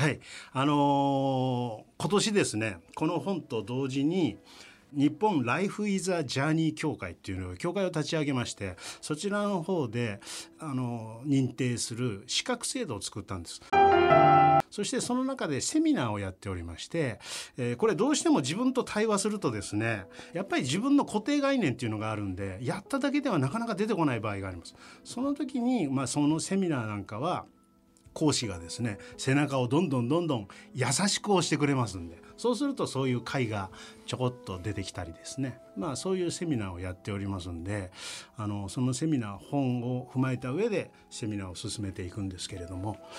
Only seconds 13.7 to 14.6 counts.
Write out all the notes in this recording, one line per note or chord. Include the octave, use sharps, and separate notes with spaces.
F2 G4 G5
F4 F5
D3 E5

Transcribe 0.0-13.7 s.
はい。あのー今年ですね、この本と同時に、日本ライフイザジャーニー協会っていうのを、協会を立ち上げまして、そちらの方で、あの、認定する資格制度を作ったんです。